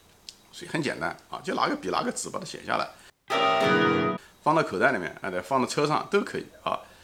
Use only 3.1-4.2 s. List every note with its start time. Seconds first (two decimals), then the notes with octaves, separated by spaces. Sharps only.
3.30 C#4 G4 A#4 D5 E5 D#6
3.60 D3 F#3 A#3 B3 E4 G#4 B4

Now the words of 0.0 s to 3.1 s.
所以很简单啊，就拿个笔拿个纸把它写下来，